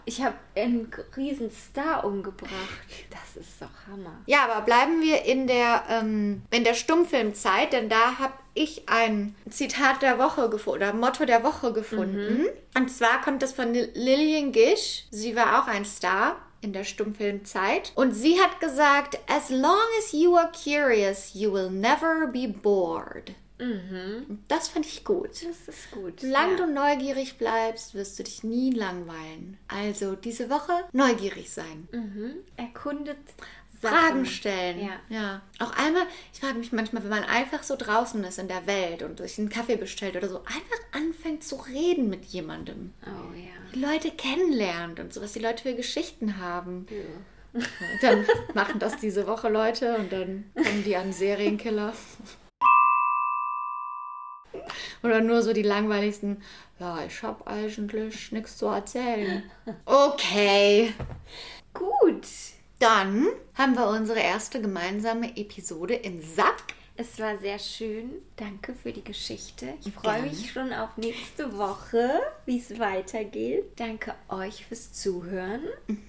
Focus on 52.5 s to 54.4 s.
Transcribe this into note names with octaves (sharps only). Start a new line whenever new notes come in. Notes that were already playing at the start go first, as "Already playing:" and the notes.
B5 C6 D6 E7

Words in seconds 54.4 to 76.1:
Oder nur so die langweiligsten, ja, ich habe eigentlich nichts zu erzählen. Okay. Gut. Dann haben wir unsere erste gemeinsame Episode im Sack. Es war sehr schön. Danke für die Geschichte. Ich freue mich schon auf nächste Woche, wie es weitergeht. Danke euch fürs Zuhören.